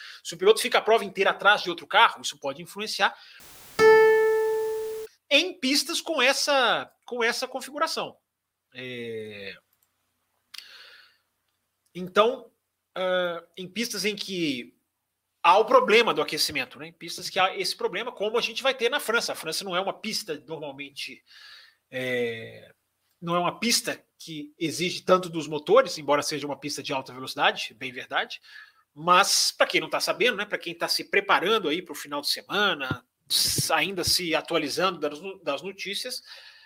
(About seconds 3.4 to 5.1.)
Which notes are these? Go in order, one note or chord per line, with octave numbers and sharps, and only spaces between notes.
A4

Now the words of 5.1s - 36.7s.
em pistas com essa, com essa configuração. É... Então, uh, em pistas em que há o problema do aquecimento, né? em pistas que há esse problema, como a gente vai ter na França. A França não é uma pista normalmente. É... não é uma pista que exige tanto dos motores, embora seja uma pista de alta velocidade, bem verdade. Mas, para quem não está sabendo, né, para quem está se preparando aí para o final de semana, ainda se atualizando das, das notícias,